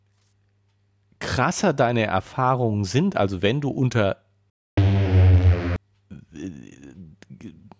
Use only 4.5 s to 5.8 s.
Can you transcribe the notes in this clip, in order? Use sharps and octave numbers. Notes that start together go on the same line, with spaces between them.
G2
F#2
F2
F#2
F2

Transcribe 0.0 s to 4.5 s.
krasser deine Erfahrungen sind, also wenn du unter,